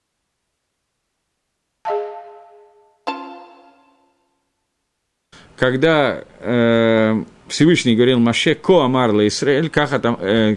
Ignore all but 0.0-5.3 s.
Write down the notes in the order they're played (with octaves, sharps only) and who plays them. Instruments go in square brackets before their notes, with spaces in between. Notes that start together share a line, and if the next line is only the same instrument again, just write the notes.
[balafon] G#4 D#5 F5 A5
[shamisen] C#4 F4 A5